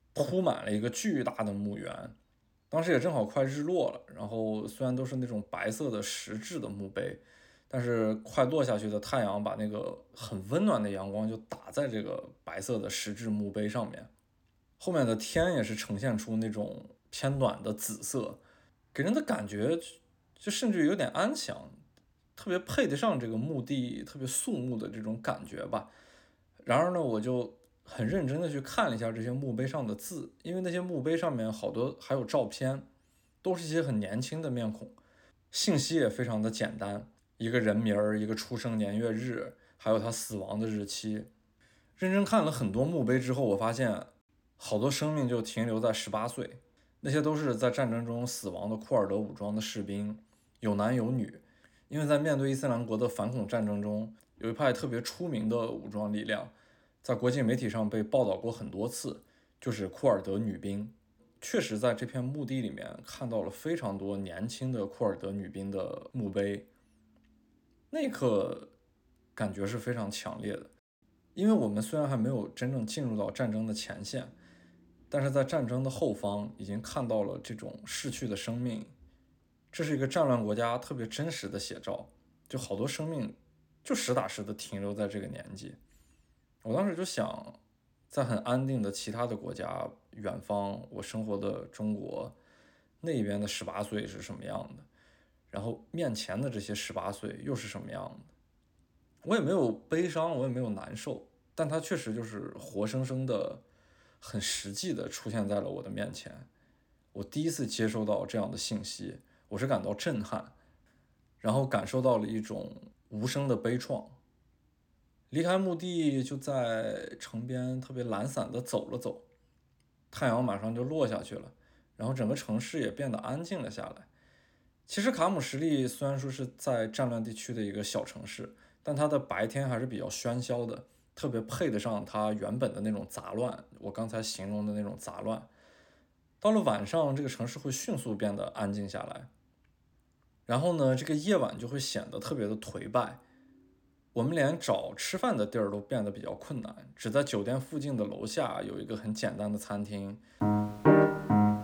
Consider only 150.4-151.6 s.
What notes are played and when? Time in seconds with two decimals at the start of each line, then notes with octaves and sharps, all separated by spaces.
150.41 G#2
150.85 D#3 G3 D4
151.30 G#2